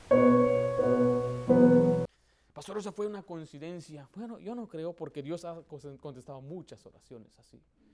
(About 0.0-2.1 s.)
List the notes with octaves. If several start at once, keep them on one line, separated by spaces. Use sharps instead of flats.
B2 B3 C#5
B2 B3
E2 B2 F#3 B3